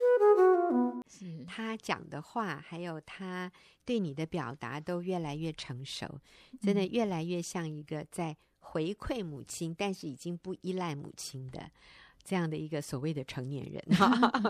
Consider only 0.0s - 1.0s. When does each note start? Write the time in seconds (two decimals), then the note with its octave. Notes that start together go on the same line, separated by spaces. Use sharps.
0.01 B4
0.19 G#4
0.36 F#4
0.54 F4
0.71 B3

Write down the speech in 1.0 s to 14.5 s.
是他讲的话，还有他对你的表达都越来越成熟，真的越来越像一个在回馈母亲，但是已经不依赖母亲的这样的一个所谓的成年人哈，